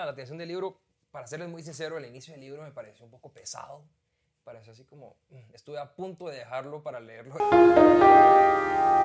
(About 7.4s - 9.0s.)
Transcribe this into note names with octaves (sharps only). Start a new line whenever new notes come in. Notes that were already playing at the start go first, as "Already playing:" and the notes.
Already playing: G#4
F4
D#4
G4